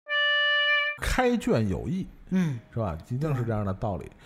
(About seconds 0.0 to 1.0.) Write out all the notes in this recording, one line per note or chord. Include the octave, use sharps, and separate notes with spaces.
D5